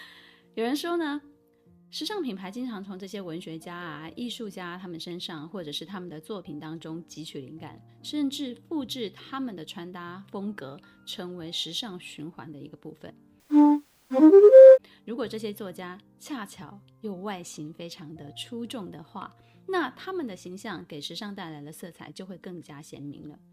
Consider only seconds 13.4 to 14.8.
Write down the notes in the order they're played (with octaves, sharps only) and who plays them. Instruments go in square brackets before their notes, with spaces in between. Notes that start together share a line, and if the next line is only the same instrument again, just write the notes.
[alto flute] D4
C4
D#4
G4
G#4
C5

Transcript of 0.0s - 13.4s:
有人说呢，时尚品牌经常从这些文学家啊、艺术家他们身上，或者是他们的作品当中汲取灵感，甚至复制他们的穿搭风格，成为时尚循环的一个部分。